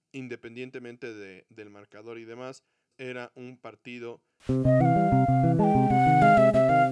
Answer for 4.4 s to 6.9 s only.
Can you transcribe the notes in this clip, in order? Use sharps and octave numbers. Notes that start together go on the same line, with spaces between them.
C3
C3 D#5
E3 F#5
F5
G3
C3
C3
E3
G#3 G5 A5
C3
C3 F#5
D#3
G#3 F5
C3 E5
C3 E5
D#3 F5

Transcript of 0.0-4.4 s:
independientemente de, del marcador y demás, era un partido